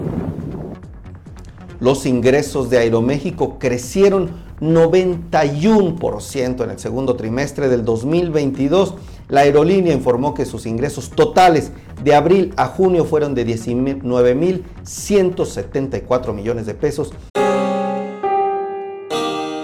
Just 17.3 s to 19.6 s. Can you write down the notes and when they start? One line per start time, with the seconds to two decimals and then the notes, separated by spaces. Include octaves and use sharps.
17.35 C3 G3 C#4 G#4
18.23 G4
19.11 D#3 A#3 D#4 G4